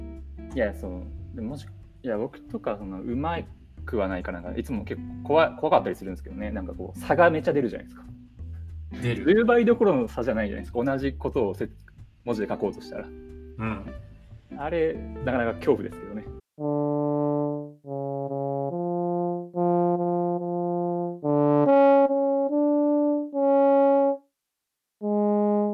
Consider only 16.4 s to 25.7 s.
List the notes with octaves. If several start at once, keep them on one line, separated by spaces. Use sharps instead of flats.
D3
C#3
C#3
F3
F3
F3
F3
D3
C#4
C#4
D4
C#4
G#3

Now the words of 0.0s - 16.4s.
いや、そう。でももし、いや、僕とか、その、うまくはないから、なんかいつも結構怖い怖かったりするんですけどね。なんかこう、差がめっちゃ出るじゃないですか。出る。10倍どころの差じゃないじゃないですか。同じことをせ文字で書こうとしたら。うん。あれ、なかなか恐怖ですけどね。